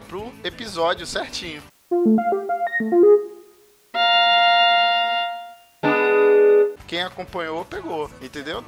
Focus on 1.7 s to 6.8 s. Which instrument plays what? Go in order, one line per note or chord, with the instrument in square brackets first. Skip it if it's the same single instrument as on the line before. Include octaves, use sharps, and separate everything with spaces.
[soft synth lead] F4
A3
F5
G4
F5
A#6
A3
F4
G#4
[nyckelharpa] F5 A#5
[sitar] G#3 B3 D4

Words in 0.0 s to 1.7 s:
Pro episódio certinho.